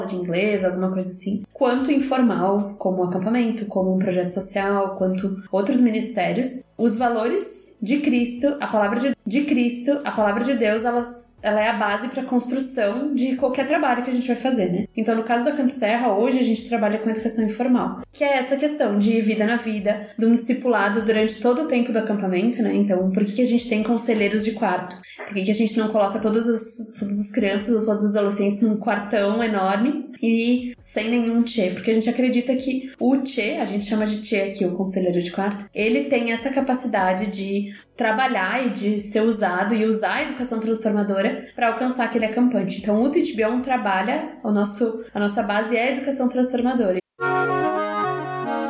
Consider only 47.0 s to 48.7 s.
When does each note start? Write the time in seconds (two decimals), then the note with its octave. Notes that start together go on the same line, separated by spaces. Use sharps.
47.21 C#3 F#4 A#4
47.48 F#4
47.62 G#3 D#4
47.75 D#4 G#4
47.97 D#4
48.02 C#3 F#4
48.18 D#4
48.23 F#4
48.43 A#3 C#4 D#4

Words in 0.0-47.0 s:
de inglês, alguma coisa assim, quanto informal, como um acampamento, como um projeto social, quanto outros ministérios, os valores de Cristo, a palavra de, de Cristo, a palavra de Deus, elas, ela é a base para a construção de qualquer trabalho que a gente vai fazer, né? Então, no caso da Camp Serra, hoje a gente trabalha com educação informal, que é essa questão de vida na vida, de um discipulado durante todo o tempo do acampamento, né? Então, por que a gente tem conselheiros de quarto? Por que a gente não coloca todas as, todas as crianças ou todos os adolescentes num quartão enorme e sem nenhum tchê? Porque a gente acredita que o tchê, a gente chama de tchê aqui, o conselheiro de quarto, ele tem essa capacidade de trabalhar e de ser usado e usar a educação transformadora para alcançar aquele acampante. Então, o Teachbion trabalha, o nosso, a nossa base é a educação transformadora.